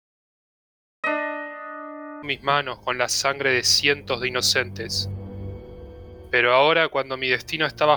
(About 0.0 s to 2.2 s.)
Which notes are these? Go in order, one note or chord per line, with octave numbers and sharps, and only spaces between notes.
D4 D#5